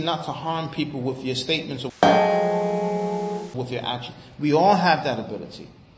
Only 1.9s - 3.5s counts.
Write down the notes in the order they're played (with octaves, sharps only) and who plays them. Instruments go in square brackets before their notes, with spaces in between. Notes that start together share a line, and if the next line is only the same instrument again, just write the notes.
[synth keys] F3 F#3 A3 [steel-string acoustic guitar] G#3 [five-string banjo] G5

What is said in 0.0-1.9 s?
not to harm people with your statements or